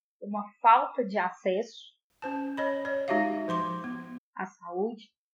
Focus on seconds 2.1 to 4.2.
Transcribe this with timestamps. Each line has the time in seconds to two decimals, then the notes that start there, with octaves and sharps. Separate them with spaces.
2.22 C#4 C5 A5
2.57 C#5 D#5 B5
2.85 C#5 D5
3.08 G#3 D#4 F#4 G4 E5 F5
3.48 F3 C5 C6 D6
3.84 B3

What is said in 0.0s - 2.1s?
uma falta de acesso